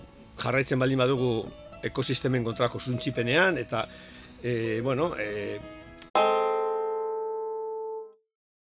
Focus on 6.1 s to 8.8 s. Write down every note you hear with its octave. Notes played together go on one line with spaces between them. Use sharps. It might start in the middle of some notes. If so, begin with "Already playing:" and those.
G#3 C4 A4 A5